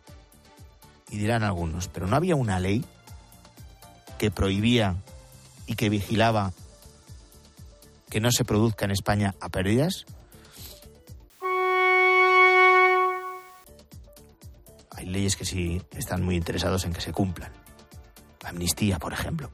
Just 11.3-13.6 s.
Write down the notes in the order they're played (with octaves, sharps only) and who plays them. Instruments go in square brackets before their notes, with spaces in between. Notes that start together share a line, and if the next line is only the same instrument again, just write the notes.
[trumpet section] F#4 C#6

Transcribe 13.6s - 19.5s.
Hay leyes que sí están muy interesados en que se cumplan. La amnistía, por ejemplo.